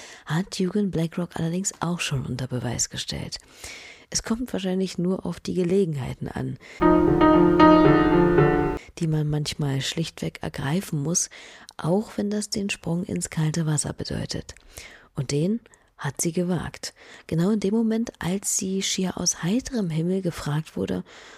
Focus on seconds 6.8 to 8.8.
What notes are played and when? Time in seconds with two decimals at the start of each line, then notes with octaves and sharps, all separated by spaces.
6.81 F3 D#4
7.07 D3
7.21 D#4
7.33 F3
7.60 F3 D#4
7.85 D3
8.12 F3
8.38 D3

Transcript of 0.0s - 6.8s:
hat Jürgen Blackrock allerdings auch schon unter Beweis gestellt. Es kommt wahrscheinlich nur auf die Gelegenheiten an,